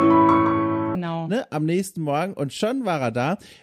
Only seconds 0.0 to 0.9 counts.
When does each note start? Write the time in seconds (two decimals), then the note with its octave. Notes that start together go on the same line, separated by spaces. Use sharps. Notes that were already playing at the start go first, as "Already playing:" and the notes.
Already playing: A2 E3 A3 C#4 C#6 E6
0.10 B5
0.29 C#6
0.46 C#6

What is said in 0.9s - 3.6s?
Genau. Ne? Am nächsten Morgen und schon war er da.